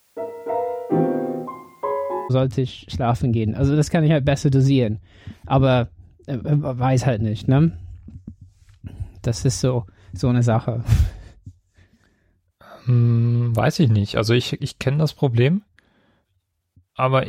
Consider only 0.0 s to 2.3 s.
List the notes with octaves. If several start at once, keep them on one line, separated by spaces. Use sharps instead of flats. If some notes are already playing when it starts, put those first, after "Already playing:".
A#4 E5
A#4 B4 E5 F5 A#5
B2 D#3 C4 D#4 F4 G4
C6
G#4 C#5 B5 C6
F#4 G#5 A5 B5